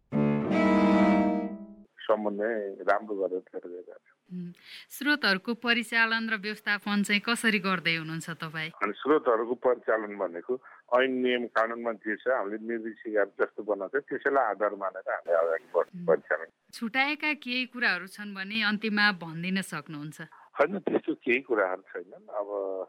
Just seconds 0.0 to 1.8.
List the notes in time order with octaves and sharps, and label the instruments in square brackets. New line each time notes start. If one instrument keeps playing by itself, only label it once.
[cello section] D2
[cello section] G3 G#3 E4 [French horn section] A#3 D#4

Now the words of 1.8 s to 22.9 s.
समन्वय राम्रो गरेर गएका छौँ। स्रोतहरूको परिचालन र व्यवस्थापन चाहिँ कसरी गर्दै हुनुहुन्छ तपाईँ? अनि स्रोतहरूको परिचालन भनेको ऐन नियम कानुनमा जे छ हामीले निर्देशिका जस्तो बनाउँछ त्यसैलाई आधार मानेर हामी अगाडि बढ्छौँ परिचालन छुट्याएका केही कुराहरू छन् भने अन्तिममा भनिदिन सक्नुहुन्छ? होइन त्यस्तो केही कुराहरू छैनन्। अब